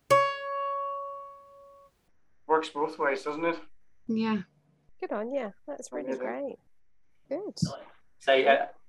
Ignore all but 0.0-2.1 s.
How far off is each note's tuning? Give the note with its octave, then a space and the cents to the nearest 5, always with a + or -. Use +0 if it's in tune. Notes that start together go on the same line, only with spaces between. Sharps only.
C#5 +10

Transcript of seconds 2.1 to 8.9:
Works both ways, doesn't it? Yeah. Good on you. That's really Amazing. great. Good. So, uh,